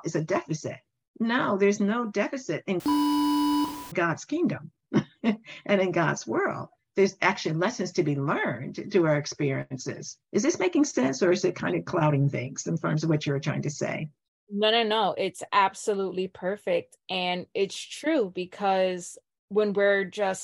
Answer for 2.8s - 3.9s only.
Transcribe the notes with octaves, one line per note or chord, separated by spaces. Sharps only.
D4 B5